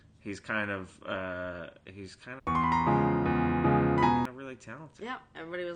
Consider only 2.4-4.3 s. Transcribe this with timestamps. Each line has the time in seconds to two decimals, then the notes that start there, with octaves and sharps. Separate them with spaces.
2.47 E2 C#6
2.55 C6
2.64 B5
2.72 A#5 C6
2.86 C#3 F3 G#3
3.26 E2
3.64 C#3 F3 G#3
3.98 B5
4.03 B2 G#5 A#5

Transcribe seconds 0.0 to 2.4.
He's kind of uh, he's kind